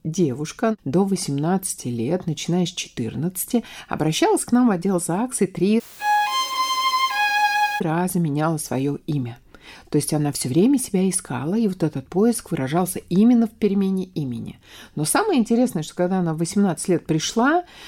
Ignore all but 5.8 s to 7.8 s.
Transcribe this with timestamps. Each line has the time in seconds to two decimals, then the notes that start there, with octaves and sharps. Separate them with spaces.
6.01 G#5
6.29 C6
6.57 C6
7.13 G#5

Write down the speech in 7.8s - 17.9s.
раза меняла свое имя. То есть она все время себя искала, и вот этот поиск выражался именно в перемене имени. Но самое интересное, что когда она в 18 лет пришла,